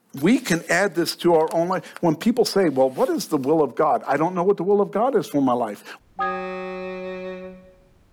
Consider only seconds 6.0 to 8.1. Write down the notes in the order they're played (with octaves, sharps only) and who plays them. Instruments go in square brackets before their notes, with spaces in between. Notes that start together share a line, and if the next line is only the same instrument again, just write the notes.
[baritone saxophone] F#3 [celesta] G5 D#6 G#6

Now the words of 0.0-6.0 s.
we can add this to our own life. When people say, Well, what is the will of God? I don't know what the will of God is for my life.